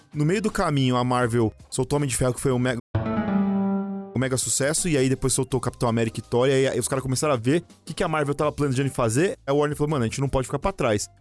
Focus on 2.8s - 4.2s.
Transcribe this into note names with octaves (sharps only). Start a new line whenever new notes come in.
A2
A3
G#3
G3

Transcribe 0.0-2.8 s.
No meio do caminho, a Marvel soltou o Homem de Ferro, que foi um mega,